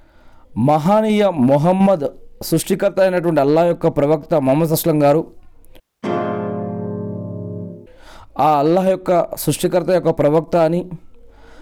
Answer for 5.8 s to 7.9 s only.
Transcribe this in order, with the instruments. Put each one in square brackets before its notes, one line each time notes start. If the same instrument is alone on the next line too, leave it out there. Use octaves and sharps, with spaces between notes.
[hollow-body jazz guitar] G#2 B2 F3 G#3 D4 F4